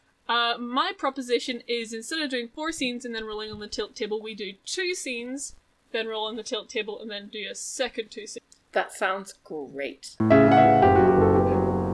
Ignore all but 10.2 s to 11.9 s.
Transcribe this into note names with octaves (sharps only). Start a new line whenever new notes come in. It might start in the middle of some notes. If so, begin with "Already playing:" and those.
Already playing: A2
C#3 E5
C#3 F#5
E5
C#3
F#1 G4
F#2 F#4
G4
F#1 A4
B3 G4
F#3
F#3